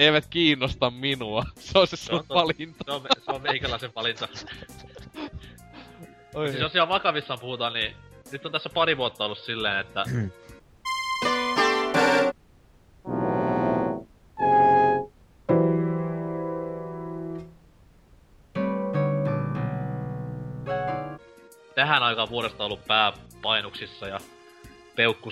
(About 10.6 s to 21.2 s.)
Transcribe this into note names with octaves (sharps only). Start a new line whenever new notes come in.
C6
B3 B4 D5
A3 D4 G4
C#3 F#3 C4 D4 A#4 A5 D7
B1 E2 A2 C3 F3 F#3
F#1 C3 G#4 G#5
E3 F#3 E4 G4 C5 D5
G3 A3 C4 B4 C#5 D5
D3 D#4 C#5 D6
A#1 A5 D6
B1
G#4 C#5 E5 F#5 G#5
D#4 E4 D5 F5 C6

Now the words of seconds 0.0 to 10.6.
eivät kiinnosta minua. Se on se sun totta. valinta. se on, se on meikäläisen valinta. Oi. Siis jos ihan vakavissaan puhutaan, niin nyt on tässä pari vuotta ollut silleen, että